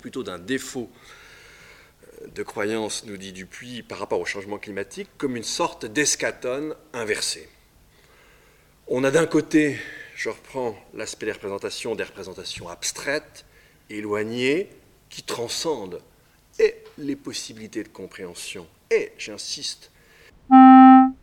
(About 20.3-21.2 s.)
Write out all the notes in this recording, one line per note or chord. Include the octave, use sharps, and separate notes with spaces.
C4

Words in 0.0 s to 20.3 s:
plutôt d'un défaut de croyance, nous dit Dupuis, par rapport au changement climatique, comme une sorte d'escatone inversée. On a d'un côté, je reprends l'aspect des représentations, des représentations abstraites, éloigné, qui transcende et les possibilités de compréhension et, j'insiste,